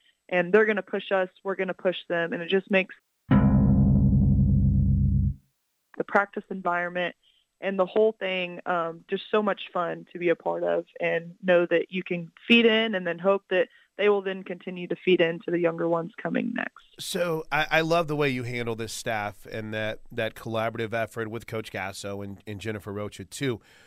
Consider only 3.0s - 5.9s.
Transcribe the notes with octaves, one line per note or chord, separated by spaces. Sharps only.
F#1 C2 G#3 C4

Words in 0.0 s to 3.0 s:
And they're going to push us, we're going to push them, and it just makes